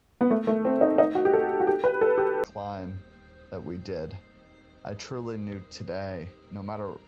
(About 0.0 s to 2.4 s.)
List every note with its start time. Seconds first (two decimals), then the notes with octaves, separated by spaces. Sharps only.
0.21 B3
0.31 A3
0.47 A3
0.65 C4
0.81 D#4
0.98 D#4
1.15 F#4
1.25 G4
1.33 A4
1.60 F#4
1.67 G4
1.84 B4
2.01 A4
2.18 G4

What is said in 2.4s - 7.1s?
climb that we did, I truly knew today, no matter